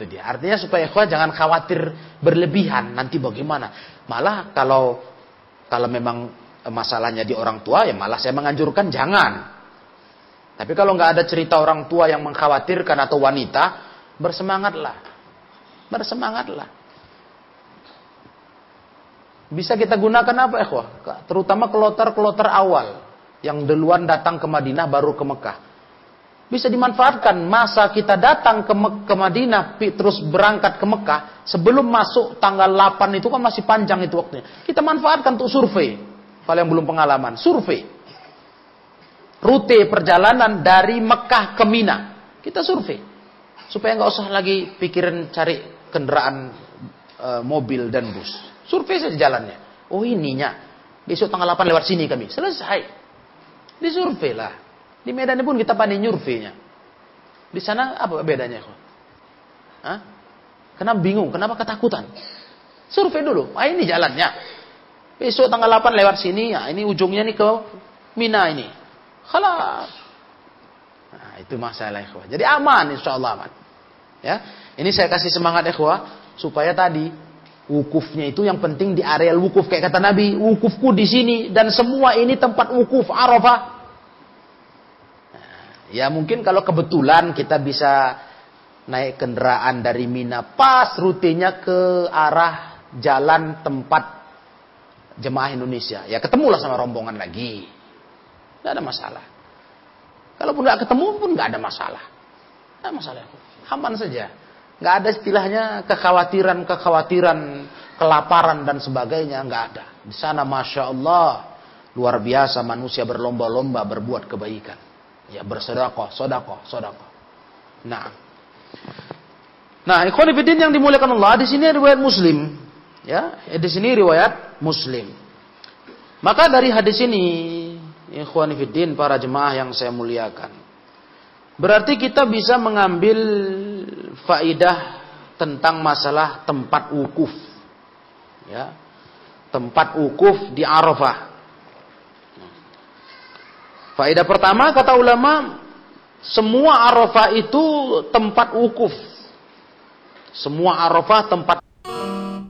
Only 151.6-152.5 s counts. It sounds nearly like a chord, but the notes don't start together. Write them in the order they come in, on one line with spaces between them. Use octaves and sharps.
F#4 A#3 E4 D#3 G3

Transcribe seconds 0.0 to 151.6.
dia. Artinya supaya ikhwah jangan khawatir berlebihan. Nanti bagaimana? Malah kalau kalau memang masalahnya di orang tua ya malah saya menganjurkan jangan. Tapi kalau nggak ada cerita orang tua yang mengkhawatirkan atau wanita, bersemangatlah. Bersemangatlah. Bisa kita gunakan apa ikhwah? Terutama kelotar-kelotar awal yang duluan datang ke Madinah baru ke Mekah. Bisa dimanfaatkan masa kita datang ke, ke Madinah terus berangkat ke Mekah sebelum masuk tanggal 8 itu kan masih panjang itu waktunya. Kita manfaatkan untuk survei. Kalau yang belum pengalaman survei. Rute perjalanan dari Mekah ke Mina. Kita survei. Supaya nggak usah lagi pikiran cari kendaraan e, mobil dan bus survei saja jalannya oh ininya besok tanggal 8 lewat sini kami selesai disurvei lah di Medan pun kita pandai nyurveinya. Di sana apa bedanya? Hah? Kenapa bingung? Kenapa ketakutan? Survei dulu. Ah ini jalannya. Besok tanggal 8 lewat sini. Ya, ini ujungnya nih ke Mina ini. Khalas. Nah, itu masalah ikhwah. Jadi aman insya Allah aman. Ya. Ini saya kasih semangat ikhwah supaya tadi wukufnya itu yang penting di areal wukuf kayak kata Nabi, wukufku di sini dan semua ini tempat wukuf Arafah Ya mungkin kalau kebetulan kita bisa naik kendaraan dari Mina pas rutenya ke arah jalan tempat jemaah Indonesia. Ya ketemulah sama rombongan lagi. Tidak ada masalah. Kalaupun nggak ketemu pun nggak ada masalah. Tidak ada masalah. Aman saja. Nggak ada istilahnya kekhawatiran-kekhawatiran, kelaparan dan sebagainya. Nggak ada. Di sana Masya Allah. Luar biasa manusia berlomba-lomba berbuat kebaikan. Ya bersedekah, sedekah, sedekah. Nah. Nah, ikhwan fillah yang dimuliakan Allah, di sini riwayat Muslim. Ya, di sini riwayat Muslim. Maka dari hadis ini, ikhwan fillah para jemaah yang saya muliakan. Berarti kita bisa mengambil faidah tentang masalah tempat wukuf. Ya. Tempat wukuf di Arafah. Faedah pertama kata ulama, semua Arafah itu tempat wukuf. Semua Arafah tempat